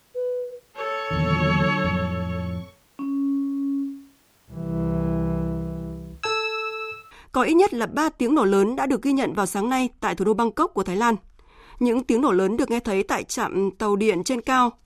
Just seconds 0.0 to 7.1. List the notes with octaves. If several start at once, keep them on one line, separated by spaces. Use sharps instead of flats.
B4
A4 C#5
E2 A#2 D3 D#3 F#3
F2 A2
C#6
C#4
C2 E3
A4 A5 E6 G#6